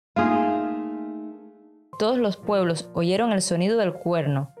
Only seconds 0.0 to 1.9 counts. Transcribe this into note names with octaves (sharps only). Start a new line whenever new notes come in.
A3 A#3 D#4 F4 G#4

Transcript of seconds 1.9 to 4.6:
todos los pueblos oyeron el sonido del cuerno,